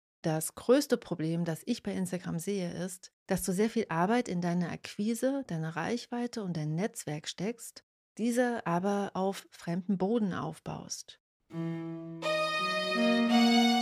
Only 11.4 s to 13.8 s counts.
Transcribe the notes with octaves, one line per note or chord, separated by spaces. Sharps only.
E3
D#5
F#3
A#3
A#3 F#5